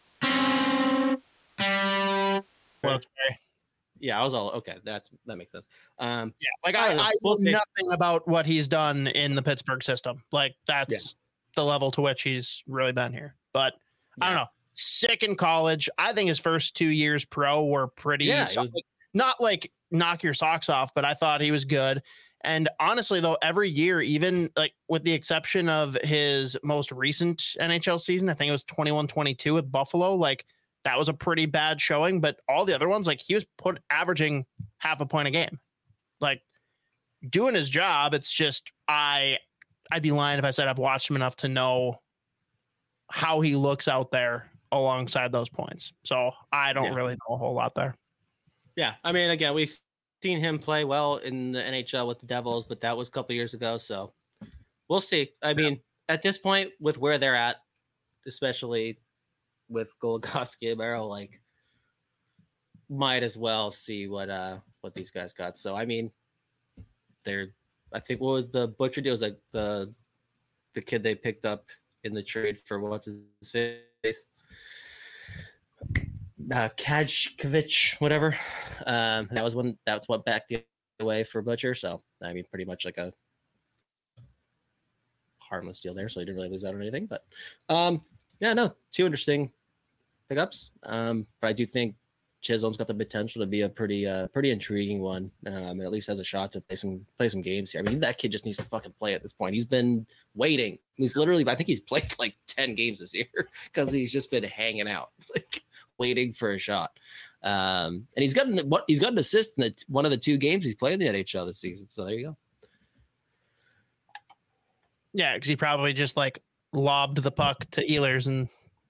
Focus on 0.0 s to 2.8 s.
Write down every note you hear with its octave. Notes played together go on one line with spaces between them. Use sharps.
C4 C#4
G3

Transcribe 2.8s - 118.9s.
Wilkes-Barre. Yeah, I was all okay. That's that makes sense. Um, Yeah, like I I, know. I We'll know nothing about what he's done in the Pittsburgh system. Like that's the level to which he's really been here. But I don't know. Sick in college. I think his first two years pro were pretty Yeah, was- not like knock your socks off, but I thought he was good. And honestly, though, every year, even like with the exception of his most recent NHL season, I think it was 21 22 with Buffalo, like that was a pretty bad showing. But all the other ones, like he was put averaging half a point a game. Like doing his job. It's just I I'd be lying if I said I've watched him enough to know how he looks out there alongside those points. So I don't Yeah. really know a whole lot there. Yeah, I mean, again, we've seen him play well in the NHL with the Devils, but that was a couple years ago. So we'll see. I mean, at this point, with where they're at, especially with Goligoski and Merrill, like, might as well see what uh what these guys got. So I mean, they're. I think what was the butcher deal? Was like the the kid they picked up in the trade for what's his face uh, Cajkovic, whatever. Um, that was when that's what back the way for Butcher. So I mean, pretty much like a harmless deal there. So he didn't really lose out on anything. But um, yeah, no, two interesting pickups. Um, but I do think Chisholm's got the potential to be a pretty uh, pretty intriguing one. Um, and at least has a shot to play some play some games here. I mean, that kid just needs to fucking play at this point. He's been waiting. He's literally, I think he's played like ten games this year because he's just been hanging out. Like waiting for a shot. Um, and he's got an, what he's got an assist in the, one of the two games he's played in the NHL this season. So there you go. Yeah, because he probably just like lobbed the puck to Ehlers and